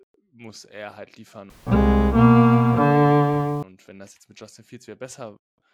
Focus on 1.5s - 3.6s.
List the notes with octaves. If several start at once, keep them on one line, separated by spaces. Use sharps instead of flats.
C2 G#3
B2 A#3
D3